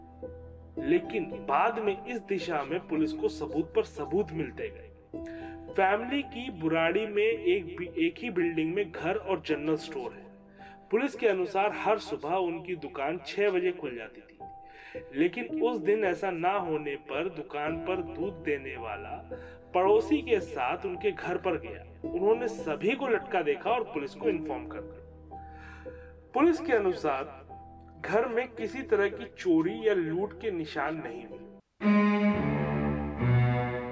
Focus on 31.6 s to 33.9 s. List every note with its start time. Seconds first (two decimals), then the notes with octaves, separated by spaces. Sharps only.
31.81 G#3
32.35 D2
33.19 B2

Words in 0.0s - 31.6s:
लेकिन बाद में इस दिशा में पुलिस को सबूत पर सबूत मिलते गए। फैमिली की बुराड़ी में एक एक ही बिल्डिंग में घर और जनरल स्टोर है। पुलिस के अनुसार हर सुबह उनकी दुकान छह बजे खुल जाती थी। लेकिन उस दिन ऐसा ना होने पर दुकान पर दूध देने वाला पड़ोसी के साथ उनके घर पर गया। उन्होंने सभी को लटका देखा और पुलिस को इन्फॉर्म कर दिया। पुलिस के अनुसार घर में किसी तरह की चोरी या लूट के निशान नहीं हुए।